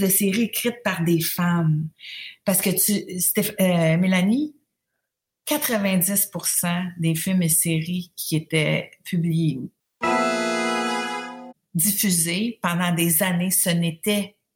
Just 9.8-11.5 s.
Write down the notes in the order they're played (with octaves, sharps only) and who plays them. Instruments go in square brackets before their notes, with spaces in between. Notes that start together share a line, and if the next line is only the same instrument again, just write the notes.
[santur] F3 B3 [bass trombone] A#3 [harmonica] G#4 B4 [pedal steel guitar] E5